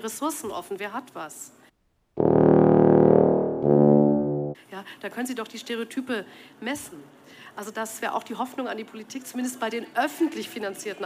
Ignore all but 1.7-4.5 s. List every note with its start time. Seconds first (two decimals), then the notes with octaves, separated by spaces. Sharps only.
2.18 D#1
3.63 D2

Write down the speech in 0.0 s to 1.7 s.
Ressourcen offen, wer hat was.